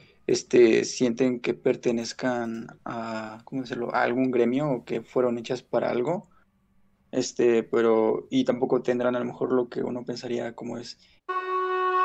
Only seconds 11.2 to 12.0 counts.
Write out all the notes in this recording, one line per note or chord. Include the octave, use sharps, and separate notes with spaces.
F#4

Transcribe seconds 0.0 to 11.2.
este, sienten que pertenezcan a, ¿cómo decirlo?, a algún gremio o que fueron hechas para algo, este, pero, y tampoco tendrán a lo mejor lo que uno pensaría como es